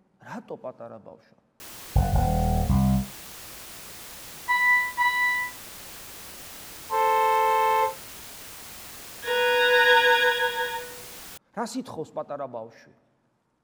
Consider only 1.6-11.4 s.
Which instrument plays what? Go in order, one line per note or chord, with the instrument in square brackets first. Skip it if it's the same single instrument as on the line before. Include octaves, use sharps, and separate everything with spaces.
[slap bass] F#1
D#1
C2
[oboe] B5
B5
[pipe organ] A4 C5
[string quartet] B4 A#5 G#6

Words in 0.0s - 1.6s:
რატო პატარა ბავშვად?